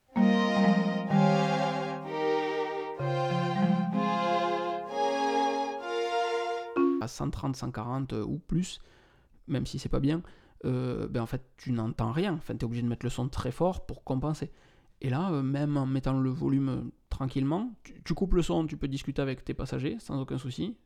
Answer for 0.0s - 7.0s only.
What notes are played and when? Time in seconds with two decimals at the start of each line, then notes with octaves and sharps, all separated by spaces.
0.16 G3 A#3 C4 F4 A#4 D#5
0.56 G3
0.64 F3 G#3
1.10 D#3 G3 C4 G4 C#5 F5 G#5
2.05 D#4 G4 A#4
2.99 C#3 F4 C5 G5
3.30 C#3 F3
3.56 G3
3.62 F3 G#3
3.93 G#3 C4 F4 G#4 C5
4.88 A#3 C#4 G#4 C#5 G#5
5.82 F4 A#4 F5
6.76 C#4 F4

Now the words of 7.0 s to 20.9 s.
à 130, 140 euh, ou plus, même si c'est pas bien, euh, ben en fait, tu n'entends rien. Enfin, tu es obligé de mettre le son très fort pour compenser. Et là, même en mettant le volume tranquillement, tu, coupes le son, tu peux discuter avec tes passagers sans aucun souci,